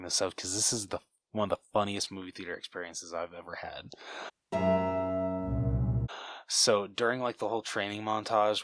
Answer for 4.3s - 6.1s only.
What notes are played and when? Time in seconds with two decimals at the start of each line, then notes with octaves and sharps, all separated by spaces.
4.52 F#2 E5 A#5
5.41 C2 A#2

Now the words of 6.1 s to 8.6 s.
So during like the whole training montage,